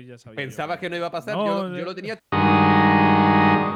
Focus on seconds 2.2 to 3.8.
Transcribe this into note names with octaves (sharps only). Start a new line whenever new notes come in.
G2 D#3 G#3 F#4 D#6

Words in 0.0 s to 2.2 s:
ya sabía. yo Pensabas que no iba a pasar, No, yo, lo tenía